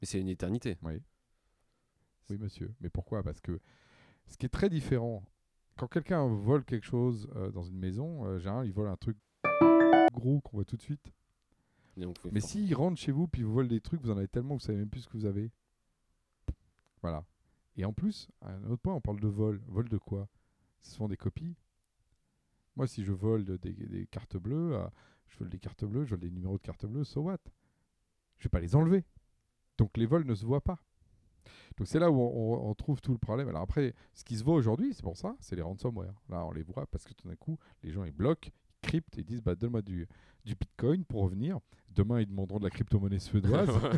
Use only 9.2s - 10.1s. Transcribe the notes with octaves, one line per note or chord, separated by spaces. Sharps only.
D5
E4
A6
F#5